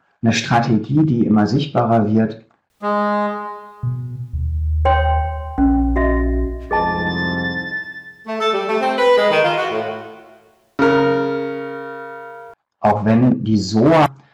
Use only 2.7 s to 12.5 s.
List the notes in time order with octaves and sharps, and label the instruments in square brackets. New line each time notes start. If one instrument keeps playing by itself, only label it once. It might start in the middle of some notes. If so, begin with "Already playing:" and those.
[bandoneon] G#3
[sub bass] B2
D#2
[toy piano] C#5 G5 C6
[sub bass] A#1 [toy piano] C#4
[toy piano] F#4 D#5 E5
[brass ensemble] C2 F2 G#2 [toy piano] G#4 D#5 A5 [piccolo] A6
[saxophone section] A3
A4
G3
A3
C4
B4
G#3
D#3
F4
F#4
A2
[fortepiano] C#3 A#4